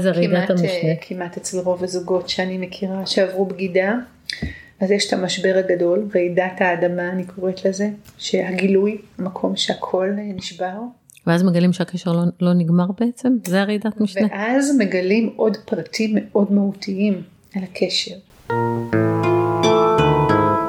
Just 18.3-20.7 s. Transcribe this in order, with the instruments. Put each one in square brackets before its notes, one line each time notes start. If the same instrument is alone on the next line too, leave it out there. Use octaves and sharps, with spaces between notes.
[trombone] A#2 [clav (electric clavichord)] A#4
[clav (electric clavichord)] A2 [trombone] E3
[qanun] F4
A3 D6
[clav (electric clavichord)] D2 [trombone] D#3 [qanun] B4
[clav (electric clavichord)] G#2 [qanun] E4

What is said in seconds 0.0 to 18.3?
זה רעידת המשנה? אה, כמעט אצל רוב הזוגות שאני מכירה שעברו בגידה, אז יש את המשבר הגדול, רעידת האדמה אני קוראת לזה, שהגילוי, מקום שהכל נשבר. ואז מגלים שהקשר לא, לא נגמר בעצם? זה הרעידת משנה? ואז מגלים עוד פרטים מאוד מהותיים על הקשר.